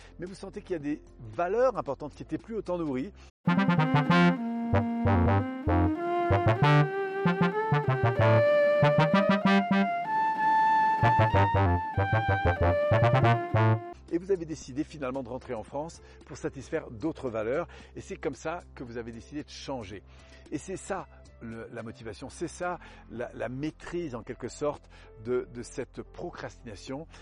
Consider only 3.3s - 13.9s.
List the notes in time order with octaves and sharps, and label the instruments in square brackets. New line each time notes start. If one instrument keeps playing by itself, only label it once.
[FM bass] F3 [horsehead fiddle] C4
[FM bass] G3
F3
[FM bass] D#3 [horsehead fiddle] C4
[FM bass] D3
[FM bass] F3 [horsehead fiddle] C4
[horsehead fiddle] A#3
[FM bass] G2
G2
F2
G2
[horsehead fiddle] C4
[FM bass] F2 [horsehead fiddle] D#4
[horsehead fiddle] F4
[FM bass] G2
A2
[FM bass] D3 [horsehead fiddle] G4
[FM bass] F3
F3
[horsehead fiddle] A4
[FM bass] D3
[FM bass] C3 [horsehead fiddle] G4
[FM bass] A#2
[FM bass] A2 [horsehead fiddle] D5
[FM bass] D3
D#3
[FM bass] G3 [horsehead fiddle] D#5
[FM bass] G3
[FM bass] G3 [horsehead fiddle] F5
[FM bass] G3
[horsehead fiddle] F5
A5
A5
[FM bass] A#2 [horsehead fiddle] A5
[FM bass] A2
[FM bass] G2 [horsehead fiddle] A#5
[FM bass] G2
[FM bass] F2 [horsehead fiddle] A5
[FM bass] G2 [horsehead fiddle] G5
[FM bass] A2
G2
F2
[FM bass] F2 [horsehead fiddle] D5
[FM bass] A2
A#2
C3
[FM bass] A#2 [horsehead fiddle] F4
[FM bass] A2 [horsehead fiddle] F4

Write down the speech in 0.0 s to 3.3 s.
mais vous sentez qu'il y a des valeurs importantes qui n'étaient plus autant nourries,